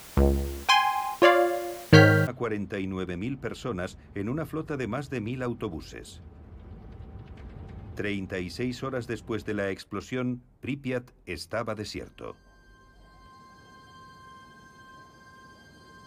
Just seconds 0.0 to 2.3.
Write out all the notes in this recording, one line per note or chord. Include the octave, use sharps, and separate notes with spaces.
C#2
G5 G#5 C6
F4 C#5 D5 F5
G#2 D#3 C#5 F6 G6 B6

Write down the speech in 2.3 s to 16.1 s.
a 49.000 personas en una flota de más de 1.000 autobuses. 36 horas después de la explosión, Pripyat estaba desierto.